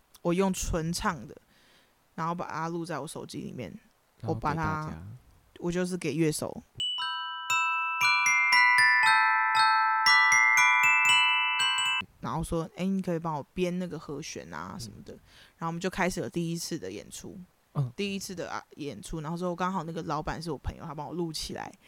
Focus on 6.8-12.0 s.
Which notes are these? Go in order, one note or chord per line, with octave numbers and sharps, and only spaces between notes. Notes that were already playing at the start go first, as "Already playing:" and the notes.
Already playing: F#7
B5 E6 G6
B5 E6 G6 E7
B5 D6 F#6 D7
C7
B5 F#6 B6
A6
A5 E6 G6
A5 E6 G6
B5 D6 F#6 B6
C7
B5 D6 F#6 D7
E7
E7
B5 F#6 F#7
C6 G6 F#7
F#7
E7